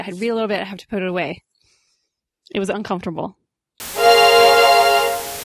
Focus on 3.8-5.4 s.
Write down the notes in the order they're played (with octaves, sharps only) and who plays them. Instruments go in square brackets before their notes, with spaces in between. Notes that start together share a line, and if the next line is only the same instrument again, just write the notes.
[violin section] G#4 A#4 C#5 F5 C6 F6